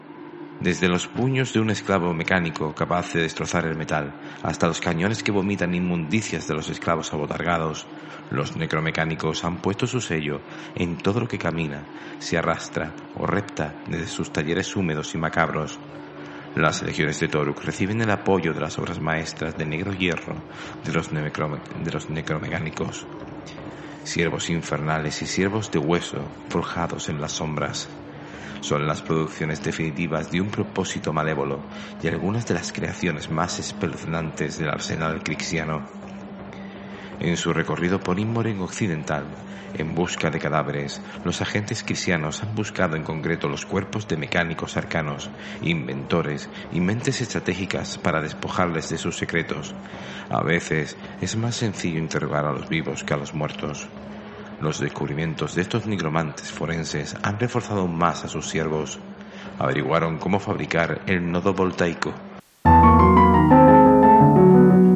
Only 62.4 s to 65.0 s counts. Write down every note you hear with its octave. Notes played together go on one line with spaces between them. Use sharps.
E2 A5
A#3 C#6
F#3 C6
A#3 B5
D#3 A#5
C4 A5
G#3 A5
G#3
A3 A5
D3
F#3
B3
F#3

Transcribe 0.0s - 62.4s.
Desde los puños de un esclavo mecánico capaz de destrozar el metal hasta los cañones que vomitan inmundicias de los esclavos abotargados, los necromecánicos han puesto su sello en todo lo que camina, se arrastra o repta desde sus talleres húmedos y macabros. Las legiones de Toruk reciben el apoyo de las obras maestras de negro hierro de los, necromecánicos, siervos infernales y siervos de hueso forjados en las sombras. Son las producciones definitivas de un propósito malévolo y algunas de las creaciones más espeluznantes del arsenal crixiano. En su recorrido por Inmoren Occidental, en busca de cadáveres, los agentes cristianos han buscado en concreto los cuerpos de mecánicos arcanos, inventores y mentes estratégicas para despojarles de sus secretos. A veces es más sencillo interrogar a los vivos que a los muertos. Los descubrimientos de estos nigromantes forenses han reforzado más a sus siervos. Averiguaron cómo fabricar el nodo voltaico,